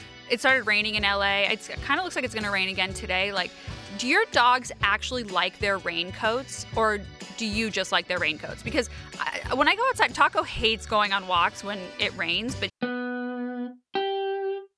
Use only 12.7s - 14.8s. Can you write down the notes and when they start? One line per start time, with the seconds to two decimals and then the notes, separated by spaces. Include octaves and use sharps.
12.83 B3
13.95 G4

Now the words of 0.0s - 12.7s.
It started raining in LA. It kind of looks like it's gonna rain again today. Like, do your dogs actually like their raincoats or do you just like their raincoats? Because I, when I go outside, Taco hates going on walks when it rains, but